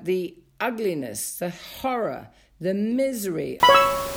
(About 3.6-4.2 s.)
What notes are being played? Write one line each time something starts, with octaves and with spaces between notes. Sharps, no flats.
B5
C#5
E6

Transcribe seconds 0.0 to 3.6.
the ugliness, the horror, the misery